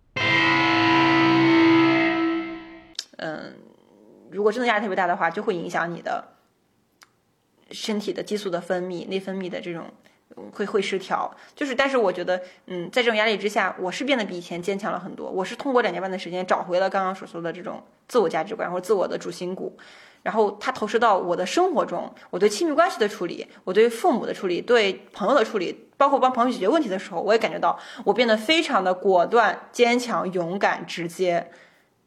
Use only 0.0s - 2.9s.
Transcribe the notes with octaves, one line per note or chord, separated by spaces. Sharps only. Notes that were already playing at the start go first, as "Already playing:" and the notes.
E4 C5